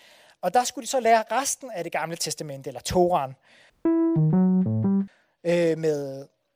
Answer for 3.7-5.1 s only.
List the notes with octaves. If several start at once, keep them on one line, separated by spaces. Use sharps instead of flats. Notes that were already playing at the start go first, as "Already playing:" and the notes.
E4
D#3
F#3
A2
G3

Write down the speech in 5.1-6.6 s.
øh, med,